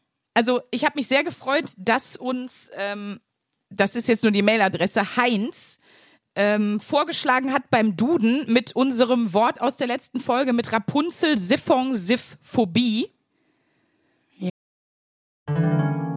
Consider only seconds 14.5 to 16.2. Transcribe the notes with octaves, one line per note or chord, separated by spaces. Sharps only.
D3
E3
G3
A#3
C#4